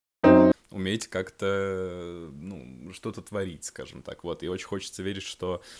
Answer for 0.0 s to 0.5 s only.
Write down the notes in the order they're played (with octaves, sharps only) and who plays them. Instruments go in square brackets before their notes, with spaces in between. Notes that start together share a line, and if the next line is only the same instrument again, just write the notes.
[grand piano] F#2 F#3 C4 D#4